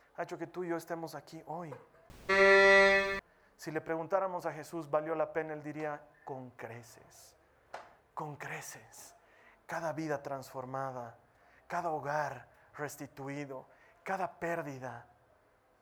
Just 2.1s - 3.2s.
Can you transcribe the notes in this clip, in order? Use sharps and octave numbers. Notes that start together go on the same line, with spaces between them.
G3